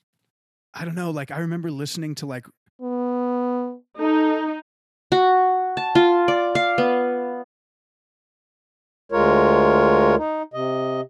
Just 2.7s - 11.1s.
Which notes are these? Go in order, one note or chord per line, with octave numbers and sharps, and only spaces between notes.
B3
D#4 A4
F#4
A5
F4
D5
F5
B3
D2 G#3 F4 A#4 C#5
D#4
C3 D#5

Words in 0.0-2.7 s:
I don't know, like I remember listening to like